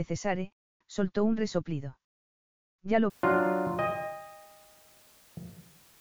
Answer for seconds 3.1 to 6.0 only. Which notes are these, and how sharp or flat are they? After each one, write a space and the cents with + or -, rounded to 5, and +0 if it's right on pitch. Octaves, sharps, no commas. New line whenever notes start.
F#3 +5 D4 +5 F4 +0
D#5 +0 G5 +45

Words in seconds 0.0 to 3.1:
Cesare, soltó un resoplido. Ya lo